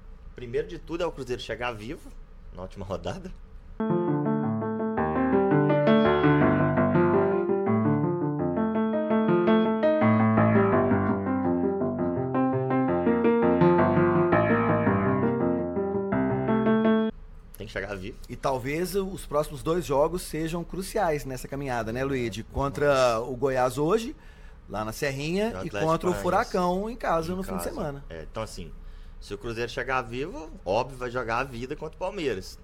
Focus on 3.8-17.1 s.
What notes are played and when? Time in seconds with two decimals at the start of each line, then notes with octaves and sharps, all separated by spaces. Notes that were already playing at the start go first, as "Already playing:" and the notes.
Already playing: A3
3.90 F3
4.08 D3
4.25 A3
4.43 A2
4.61 A3
4.79 A3
4.97 D#2
5.15 C4
5.33 G3
5.51 D3
5.69 D4
5.87 A3
6.05 D2
6.23 D3
6.41 G1
6.59 G1
6.77 G1
6.95 F3
7.13 G3
7.31 F4
7.49 G3
7.66 A2
7.85 D3
8.03 F3
8.21 D3
8.39 F2
8.56 A3
8.75 A3
8.93 D#4
9.10 A3
9.28 F3
9.47 A3
9.65 A3
9.83 D#4
10.01 A2
10.19 A2
10.37 A1
10.55 G3
10.72 G1
10.91 G2
11.09 G2
11.26 C4
11.45 F2
11.63 G3
11.80 G1
11.99 F2
12.16 C3
12.34 C4
12.53 C3
12.70 C4
12.88 F2
13.06 A#3
13.24 A#3
13.42 F2
13.61 F3
13.78 G1
13.96 F3
14.15 F3
14.32 A1
14.50 A#3
14.69 A1
14.87 G2
15.04 C3
15.23 A#3
15.40 F2
15.58 F2
15.76 G3
15.94 G3
16.12 C2
16.30 C3
16.48 A3
16.66 A3
16.84 A3